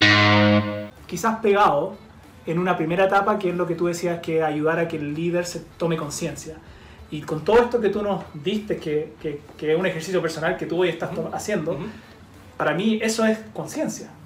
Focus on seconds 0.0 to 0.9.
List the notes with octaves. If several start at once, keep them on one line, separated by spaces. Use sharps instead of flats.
G#2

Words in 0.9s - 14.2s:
quizás pegados en una primera etapa que es lo que tú decías que ayudar a que el líder se tome conciencia. Y con todo esto que tú nos diste, que, que- que es un ejercicio personal que tú hoy estás to- Ujú. haciendo, Ujú. para mí eso es conciencia.